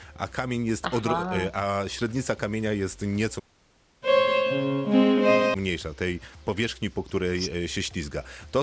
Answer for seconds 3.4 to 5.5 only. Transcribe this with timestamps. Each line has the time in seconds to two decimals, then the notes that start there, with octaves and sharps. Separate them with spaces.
4.04 C5 C#5
4.47 C#3
4.88 G#3 C4
5.21 C5 D#5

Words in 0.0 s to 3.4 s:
a kamień jest odro... E, a średnica kamienia jest nieco